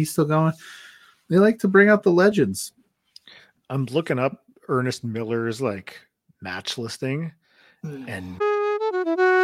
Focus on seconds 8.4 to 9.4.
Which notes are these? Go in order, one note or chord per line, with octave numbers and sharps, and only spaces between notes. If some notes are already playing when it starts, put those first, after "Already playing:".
Already playing: G#4
A4
F#4
E4
F#4